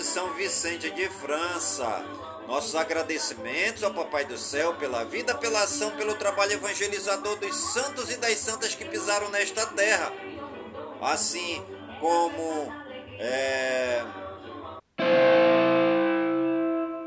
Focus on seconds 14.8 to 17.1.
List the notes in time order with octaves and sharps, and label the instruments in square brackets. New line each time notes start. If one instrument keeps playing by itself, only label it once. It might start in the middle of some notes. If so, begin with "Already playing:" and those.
[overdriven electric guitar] E4 C5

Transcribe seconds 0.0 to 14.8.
São Vicente de França. Nossos agradecimentos ao Papai do Céu pela vida, pela ação, pelo trabalho evangelizador dos santos e das santas que pisaram nesta terra. Assim como é,